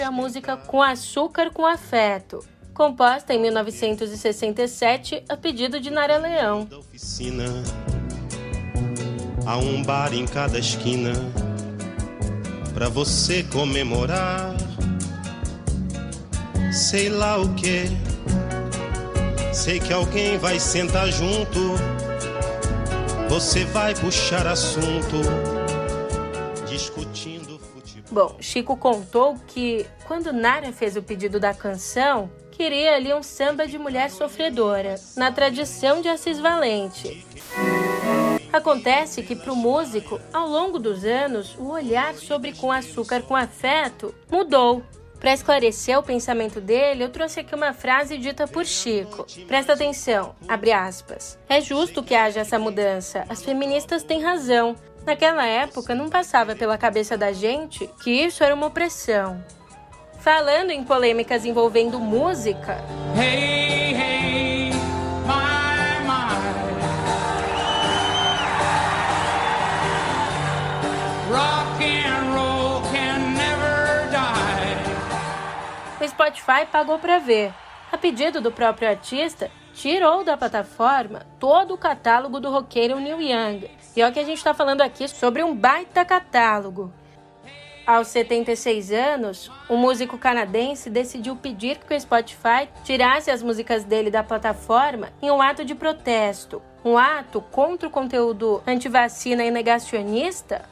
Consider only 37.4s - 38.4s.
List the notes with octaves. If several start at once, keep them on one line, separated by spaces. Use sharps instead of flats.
D#3 F3 G3 C4 F#4 B4
E3 A#3 D#4 G#4 C#5 E5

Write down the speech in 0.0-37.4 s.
a música Com Açúcar com Afeto, composta em 1967 a pedido de Nara Leão. Há um bar em cada esquina para você comemorar. Sei lá o que. Sei que alguém vai sentar junto. Você vai puxar assunto discutindo futebol. Bom, Chico contou que quando Nara fez o pedido da canção, queria ali um samba de mulher sofredora, na tradição de Assis Valente.